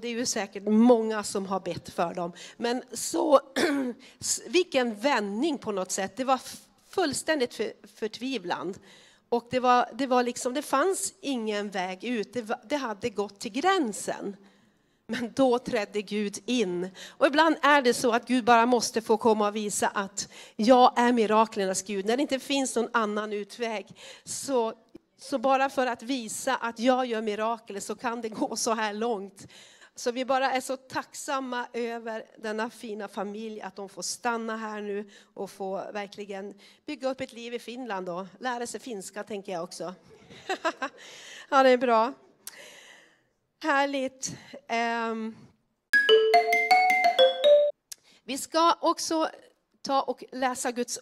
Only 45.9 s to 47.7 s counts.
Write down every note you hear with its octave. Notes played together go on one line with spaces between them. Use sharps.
G#6
A4
F5
C7
F#5
C7
F5
C5
D5